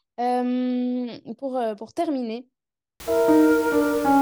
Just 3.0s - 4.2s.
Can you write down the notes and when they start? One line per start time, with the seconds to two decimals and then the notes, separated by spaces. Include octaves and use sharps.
3.07 E4 A#4
3.28 D#4
3.72 D4
4.05 C#4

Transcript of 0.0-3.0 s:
Euh, pour, pour terminer,